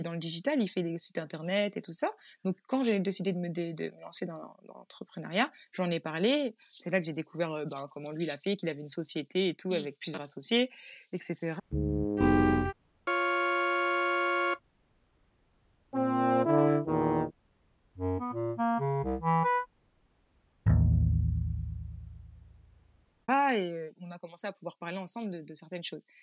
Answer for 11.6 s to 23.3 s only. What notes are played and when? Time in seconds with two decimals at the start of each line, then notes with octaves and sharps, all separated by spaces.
11.72 D2 G#2
12.20 F1 B1 G4
13.07 F4 C#5
15.94 A#2 C4
16.46 D3 E4
16.87 E2 A#2 D#3
17.98 F#2
18.20 B3
18.33 A#2
18.58 A#3
18.80 C#3
19.04 C2
19.21 E3
19.44 B4
20.66 A1 D#2